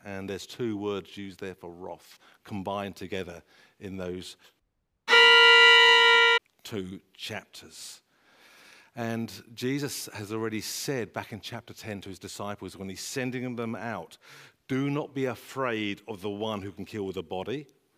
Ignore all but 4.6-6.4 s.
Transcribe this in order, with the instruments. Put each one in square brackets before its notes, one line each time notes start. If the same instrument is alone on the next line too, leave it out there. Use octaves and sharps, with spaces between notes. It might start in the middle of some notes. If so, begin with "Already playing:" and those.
[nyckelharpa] A#4 B5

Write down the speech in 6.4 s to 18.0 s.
two chapters. And Jesus has already said back in chapter 10 to his disciples when he's sending them out, do not be afraid of the one who can kill the body,